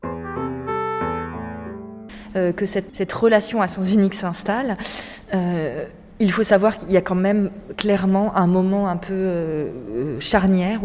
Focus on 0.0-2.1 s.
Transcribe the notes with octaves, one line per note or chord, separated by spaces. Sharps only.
E2 C5
G4
C3 A4
G3 A4
E2
A2
G3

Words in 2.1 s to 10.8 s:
euh, que cette, relation à sens unique s'installe. Euh, il faut savoir qu'il y a quand même clairement un moment un peu euh, charnière